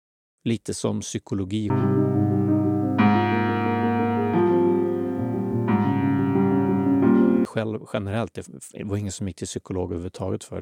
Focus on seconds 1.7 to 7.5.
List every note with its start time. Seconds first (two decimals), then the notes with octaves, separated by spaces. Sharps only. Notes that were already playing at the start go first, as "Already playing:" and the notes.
Already playing: G#2 C3
1.80 G3
1.97 D#4
2.14 G#2
2.31 G3
2.48 D#4
2.65 G3
2.82 C4
2.98 G#2 G#4
3.15 F4
3.32 A#3
3.49 A#3
3.66 A#3
3.83 A#3
3.99 A#3
4.16 G#4
4.33 F3 G3
4.50 C4
4.67 G3
4.84 C4
5.00 C4
5.17 A#2
5.34 G3
5.51 A#2
5.68 G#2 G3
5.84 C#3
6.02 C#3
6.18 G3
6.35 G3
6.51 C#4
6.69 G3
6.86 C#4
7.02 A#2 G3
7.19 C4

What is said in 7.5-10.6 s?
själv, generellt. Det var ingen som gick till psykolog överhuvudtaget för